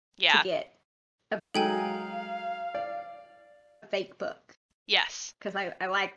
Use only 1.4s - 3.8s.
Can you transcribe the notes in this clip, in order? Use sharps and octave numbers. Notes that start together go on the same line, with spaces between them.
F#3 G#3 D#4 A4 F5 G5 G#5
D5